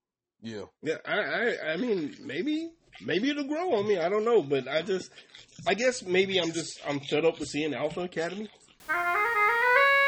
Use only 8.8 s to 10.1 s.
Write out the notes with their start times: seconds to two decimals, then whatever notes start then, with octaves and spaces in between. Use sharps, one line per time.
8.89 D#4
8.94 F4
9.04 F4
9.15 G#4
9.25 A#4
9.35 G#4
9.49 A#4
9.62 B4
9.76 C#5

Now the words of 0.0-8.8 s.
Yeah, Yeah, I, I, I mean, maybe, maybe it'll grow on me. I don't know, but I just, I guess maybe I'm just, I'm fed up with seeing Alpha Academy.